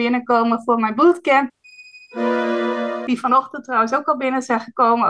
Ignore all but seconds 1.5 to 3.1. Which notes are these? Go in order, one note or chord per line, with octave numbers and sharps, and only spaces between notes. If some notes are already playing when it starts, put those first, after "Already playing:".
D#7
A#3 F4 B4 D5 D#5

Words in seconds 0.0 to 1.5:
binnenkomen voor mijn bootcamp.